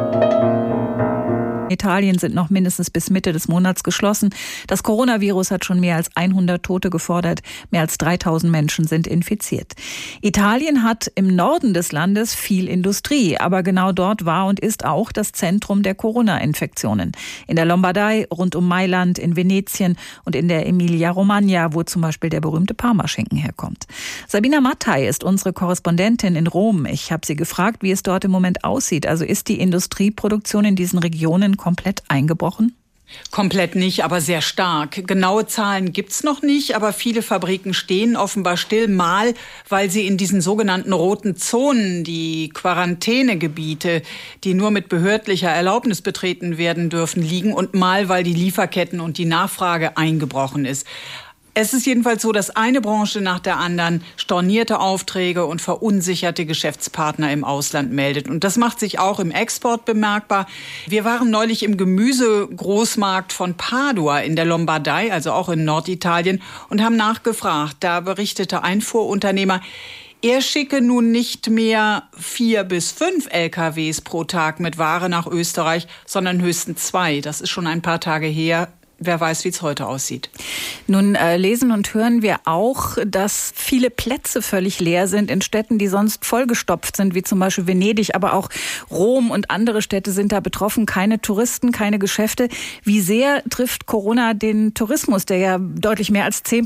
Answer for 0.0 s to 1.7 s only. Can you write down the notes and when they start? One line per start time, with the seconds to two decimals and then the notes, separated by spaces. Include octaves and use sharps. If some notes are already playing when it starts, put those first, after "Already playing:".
Already playing: B1 A#2 C#5 D#5
0.13 A#2 E5
0.22 D#5
0.31 E5
0.42 A#2
0.70 B1
0.99 B1
1.28 A#2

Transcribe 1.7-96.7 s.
Italien sind noch mindestens bis Mitte des Monats geschlossen. Das Coronavirus hat schon mehr als 100 Tote gefordert. Mehr als 3000 Menschen sind infiziert. Italien hat im Norden des Landes viel Industrie, aber genau dort war und ist auch das Zentrum der Corona-Infektion. Produktionen. In der Lombardei, rund um Mailand, in Venetien und in der Emilia-Romagna, wo zum Beispiel der berühmte Parmaschinken herkommt. Sabina Mattei ist unsere Korrespondentin in Rom. Ich habe sie gefragt, wie es dort im Moment aussieht. Also ist die Industrieproduktion in diesen Regionen komplett eingebrochen? Komplett nicht, aber sehr stark. Genaue Zahlen gibt's noch nicht, aber viele Fabriken stehen offenbar still, mal weil sie in diesen sogenannten roten Zonen, die Quarantänegebiete, die nur mit behördlicher Erlaubnis betreten werden dürfen, liegen und mal weil die Lieferketten und die Nachfrage eingebrochen ist. Es ist jedenfalls so, dass eine Branche nach der anderen stornierte Aufträge und verunsicherte Geschäftspartner im Ausland meldet. Und das macht sich auch im Export bemerkbar. Wir waren neulich im Gemüsegroßmarkt von Padua in der Lombardei, also auch in Norditalien, und haben nachgefragt. Da berichtete ein Vorunternehmer, er schicke nun nicht mehr vier bis fünf LKWs pro Tag mit Ware nach Österreich, sondern höchstens zwei. Das ist schon ein paar Tage her wer weiß, wie es heute aussieht. Nun äh, lesen und hören wir auch, dass viele Plätze völlig leer sind in Städten, die sonst vollgestopft sind, wie zum Beispiel Venedig, aber auch Rom und andere Städte sind da betroffen. Keine Touristen, keine Geschäfte. Wie sehr trifft Corona den Tourismus, der ja deutlich mehr als zehn